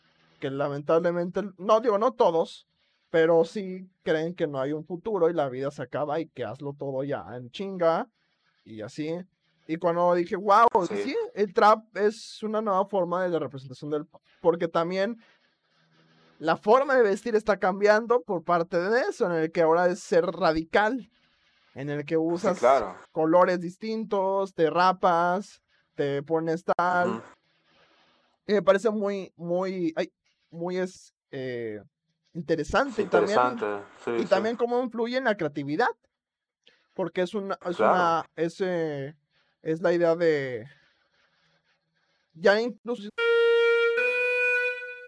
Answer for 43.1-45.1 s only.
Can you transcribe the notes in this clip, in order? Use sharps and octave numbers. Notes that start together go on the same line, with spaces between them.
A#4
B4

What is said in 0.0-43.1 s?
que lamentablemente, no digo, no todos, pero sí creen que no hay un futuro y la vida se acaba y que hazlo todo ya en chinga y así. Y cuando dije, wow, sí. el trap es una nueva forma de la representación del... Porque también la forma de vestir está cambiando por parte de eso, en el que ahora es ser radical, en el que usas colores distintos, te rapas, te pones tal. Y me parece muy, muy, ay, muy es, eh, interesante. interesante. Y también, y también cómo influye en la creatividad. Porque es una, es una, es, eh, es la idea de, ya incluso